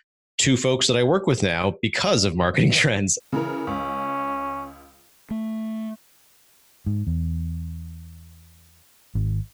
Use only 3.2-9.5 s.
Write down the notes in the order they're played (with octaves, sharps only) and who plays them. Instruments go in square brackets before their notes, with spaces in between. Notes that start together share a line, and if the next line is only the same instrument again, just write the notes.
[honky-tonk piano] C#3 E3 A#4
[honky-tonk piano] C#2 [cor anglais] C#4
[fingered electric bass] A3
G#2
E2
G#1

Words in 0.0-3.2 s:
two folks that I work with now because of marketing trends.